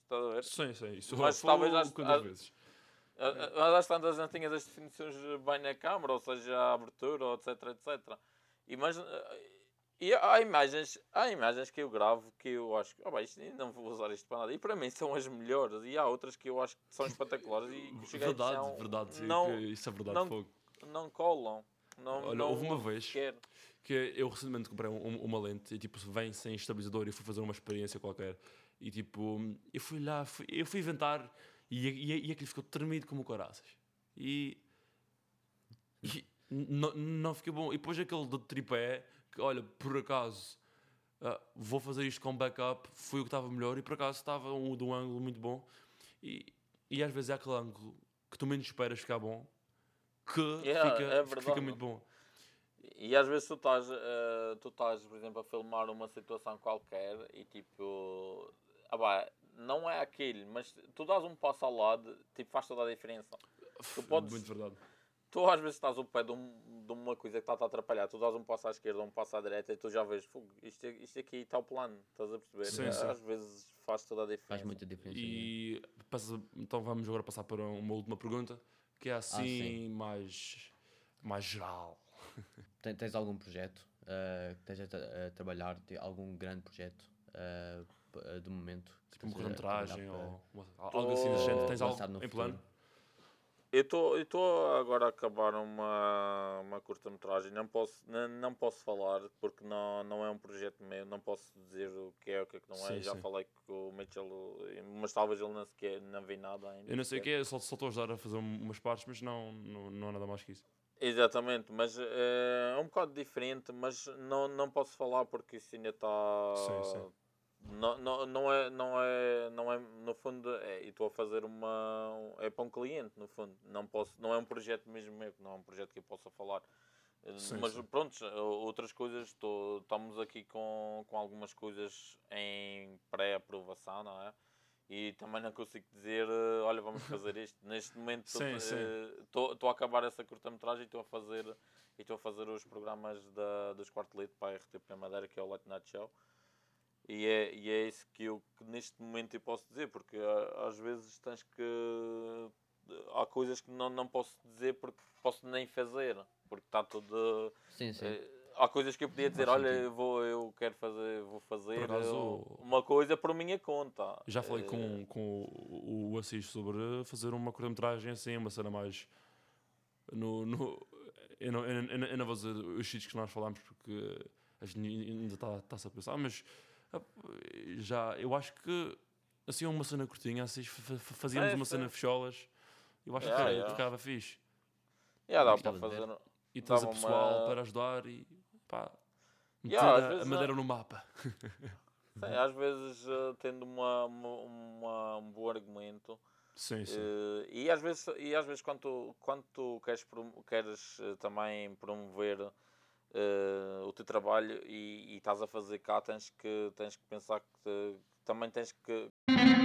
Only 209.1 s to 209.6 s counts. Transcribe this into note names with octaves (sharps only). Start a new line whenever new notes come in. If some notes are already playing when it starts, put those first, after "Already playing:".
C4
B3
C4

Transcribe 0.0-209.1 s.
estás a ver? Sim, sim. Isso Mas talvez às- vezes. Mas às tantas não tinhas as definições bem na câmara, ou seja, a abertura, etc, etc. E, mas, ah, e há imagens, há imagens que eu gravo que eu acho que oh, bem, não vou usar isto para nada. E para mim são as melhores. E há outras que eu acho que são espetaculares. E que Verdade, edição, verdade. Não, isso é verdade. não- fogo. não colam. Não, Olha, não houve uma vez- sequer. que eu recentemente comprei um- um- uma lente e tipo vem sem estabilizador e fui fazer uma experiência qualquer e tipo eu fui lá fui- eu fui inventar e, e, e aquilo ficou tremido como caraças e, e não, não fiquei bom e depois aquele do tripé que olha por acaso ah, vou fazer isto com backup foi o que estava melhor e por acaso estava um de um ângulo muito bom. E, e às vezes é aquele ângulo que tu menos esperas ficar bom que Yeah, fica, é que fica muito bom. E às vezes tu estás, eh, tu estás, por exemplo, a filmar uma situação qualquer e tipo, ah, pá, não é aquilo, mas tu dás um passo ao lado, tipo, faz toda a diferença. Tu podes- muito verdade Tu às vezes estás ao pé de, um- de uma coisa que está-te a atrapalhar, tu dás um passo à esquerda, um passo à direita e tu já vês, "Fogo, isto, isto aqui está o plano, estás a perceber? Sim, sim. Às vezes faz toda a diferença. Faz muita diferença. E passa- então vamos agora passar para uma última pergunta, que é assim sim. mais, mais geral. Tens algum projeto uh, que estejas a, a trabalhar? Algum grande projeto uh, de momento? Tipo uma cortometragem ou uma- algo assim da gente. Tens algo em futuro? plano? Eu estou agora a acabar uma, uma curta-metragem, não posso, não, não posso falar porque não, não é um projeto meu, não posso dizer o que é o que é que não é. Sim, Já sim. falei com o Mitchell, mas talvez ele não sequer não vi nada ainda. Eu não sei o que é, só estou a ajudar a fazer um- umas partes, mas não, não, não há nada mais que isso. Exatamente, mas eh, é um bocado diferente, mas não, não posso falar porque isso ainda está. Não, não, não, é, não, é, não é, no fundo, é, e estou a fazer uma. É para um cliente, no fundo. Não, posso, não é um projeto mesmo meu, não é um projeto que eu possa falar. Eh, Sim, mas sim. pronto, outras coisas, estou, estamos aqui com, com algumas coisas em pré-aprovação, não é? E também não consigo dizer, eh, olha, vamos fazer isto. Neste momento estou a acabar essa curta-metragem e estou a fazer e estou a fazer os programas da, dos quarto lead para a RTP Madeira, que é o Late Night Show. E é, e é isso que eu que neste momento eu posso dizer, porque ah, às vezes tens que. Há coisas que não, não posso dizer porque posso nem fazer, porque está tudo. Sim, sim. eh, há coisas que eu podia dizer, olha, eu, vou, eu quero fazer, vou fazer acaso, eh, uma coisa por minha conta. Já falei Eh, com, com o, o Assis sobre fazer uma curta-metragem assim, uma cena mais. No, no, eu, não, eu, não- eu não vou dizer os sítios que nós falamos porque a gente ainda está- está-se a pensar, mas ah, já eu acho que assim uma cena curtinha, assim, fa- fa- fazíamos É, uma cena fecholas, eu acho Yeah, que yeah. ficava fixe. Yeah, dá para fazer. E tens a Dava pessoal uma- para ajudar e pá, meter Yeah, a- a, vezes madeira há- no mapa. Sim, às vezes eh, tendo uma, uma, uma- um bom argumento Sim, sim. eh, e às vezes e às vezes quando tu, quando tu queres, prom- queres eh, também promover eh, o teu trabalho e, e estás a fazer cá tens que tens que pensar que te- também tens que,